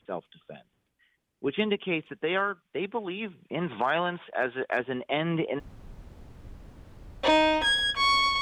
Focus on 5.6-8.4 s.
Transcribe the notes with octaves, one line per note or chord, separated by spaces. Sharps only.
D#4
G#6
C#6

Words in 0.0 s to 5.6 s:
self defense, which indicates that they are they believe in violence as a, as an end in